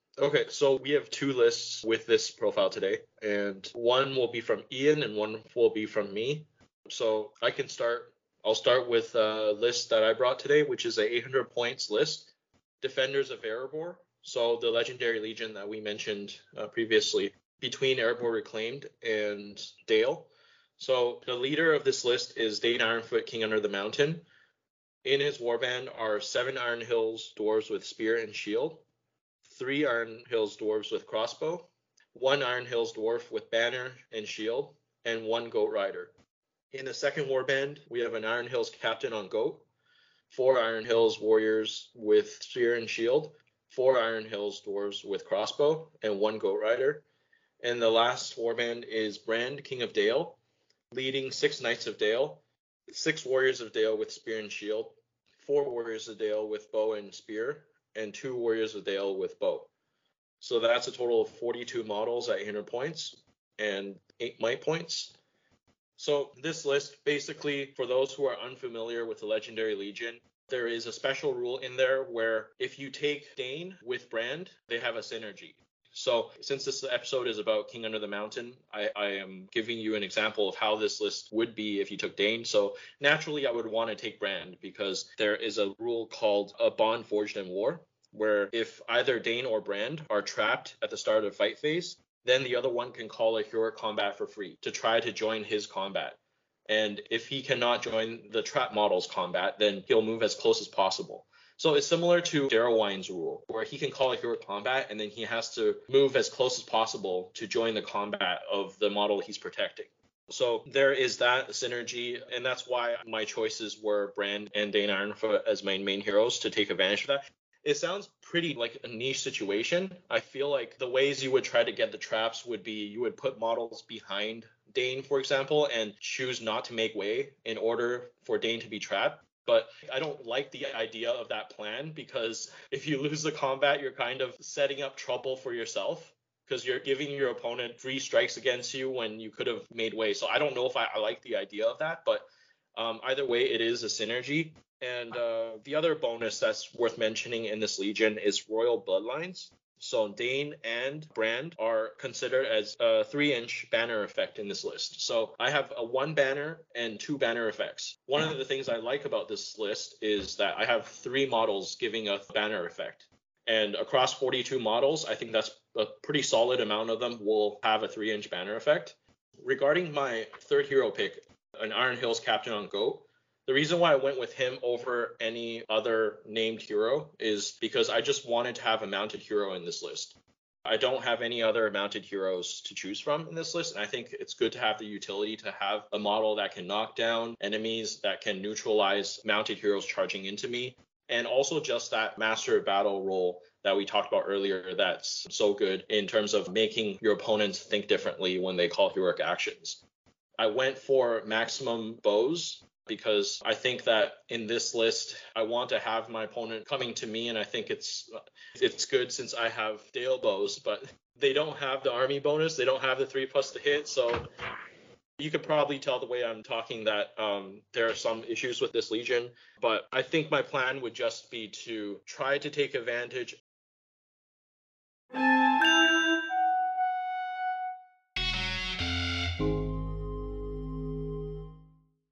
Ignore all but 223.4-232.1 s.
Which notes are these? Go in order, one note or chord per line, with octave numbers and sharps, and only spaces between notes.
C4 G#5 A5
E4 G6 F7
F#5
F#5
E1 F#4
F#3
F2 F5 F#5
G1 D#3 C4 G#4 C6